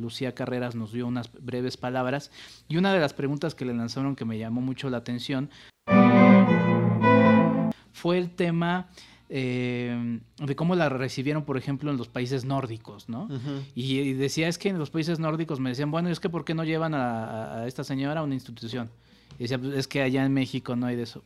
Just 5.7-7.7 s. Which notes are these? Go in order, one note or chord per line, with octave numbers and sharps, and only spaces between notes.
A#2 G3 B3 D5
C5
A#2 F3 G#3 B4
A2 E3 A3 C4 B4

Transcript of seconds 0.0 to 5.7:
Lucía Carreras nos dio unas breves palabras y una de las preguntas que le lanzaron que me llamó mucho la atención